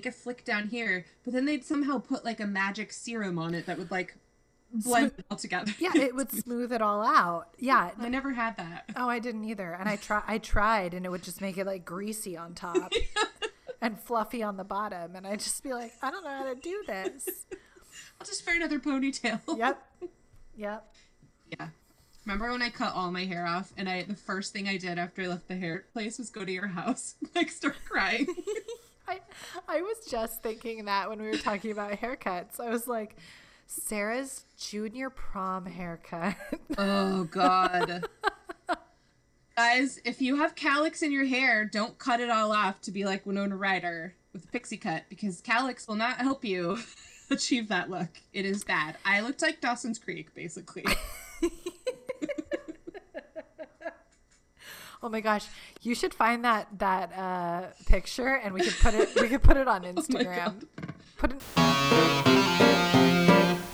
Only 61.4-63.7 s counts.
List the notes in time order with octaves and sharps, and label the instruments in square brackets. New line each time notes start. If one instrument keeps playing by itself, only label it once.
[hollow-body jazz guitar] E2 [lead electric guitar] C#3
[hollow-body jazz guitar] E3 A#3
[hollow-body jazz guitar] C3 [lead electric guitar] F3
[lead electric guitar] G3
F3
[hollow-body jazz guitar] G3 A#3 C#4
C3
G3 A#3 C#4